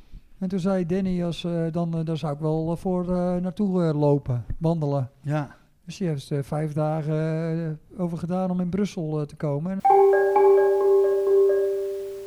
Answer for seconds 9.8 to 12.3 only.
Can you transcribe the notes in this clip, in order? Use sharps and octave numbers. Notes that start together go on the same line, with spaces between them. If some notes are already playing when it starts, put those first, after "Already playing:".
G5
G4 G#5
D5
G4 G#5
D5
G4
D5
G4
D5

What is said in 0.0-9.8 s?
En toen zei Danny, als, eh, dan, daar zou ik wel voor eh, naartoe lopen, wandelen. Ja. Dus die heeft er vijf dagen over gedaan om in Brussel te komen.